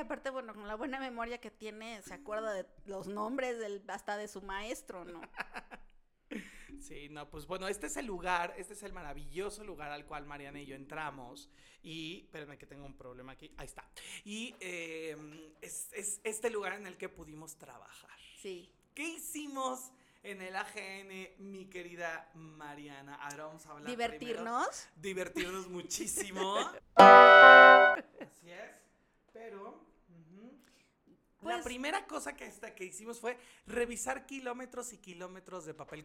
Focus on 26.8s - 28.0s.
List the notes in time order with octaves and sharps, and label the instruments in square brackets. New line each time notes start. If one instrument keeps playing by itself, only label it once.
[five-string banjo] G3 [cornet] B3 [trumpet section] E5 F#5
[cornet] C4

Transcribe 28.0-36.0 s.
Así es. Pero. la Pues- primera cosa que, esta, que hicimos fue revisar kilómetros y kilómetros de papel.